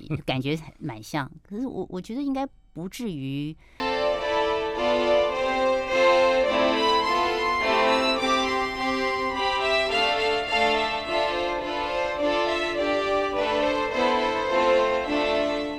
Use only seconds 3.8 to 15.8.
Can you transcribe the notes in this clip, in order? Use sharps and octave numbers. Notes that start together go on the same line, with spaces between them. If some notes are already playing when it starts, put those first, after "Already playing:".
Already playing: C4 F4 A4
D5
A3 E4 A4
B3 F4 A4 D5
D5
C4 G4 C5
C4 F4 A4 C5
A3 C4 E4 A4 D5
B5
B3 F4 A4 C6
A3 C4 E4 G4
E6
C4 G4 D6
C6
C4 G4
C4 G4 B5
E5
A3 D4 A4 F5
F5
A3 D4 A4 F5
E5
D4 F4 A4 E5
C5
D4 F4 A4 B4
C5
D4 F4 A4 D5
E5
D4 G4 D5
A3 D4 A4 B4
C5
B3 E4 A4 C5
C5
A3 C4 F4 A4
A3 D4 F4 A4 E5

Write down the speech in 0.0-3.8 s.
感觉蛮像。可是我我觉得应该不至于，